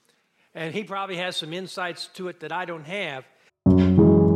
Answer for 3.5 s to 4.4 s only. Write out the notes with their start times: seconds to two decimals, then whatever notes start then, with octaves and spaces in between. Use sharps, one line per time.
3.66 F#2
3.97 E3 G#3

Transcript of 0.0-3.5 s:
And he probably has some insights to it that I don't have.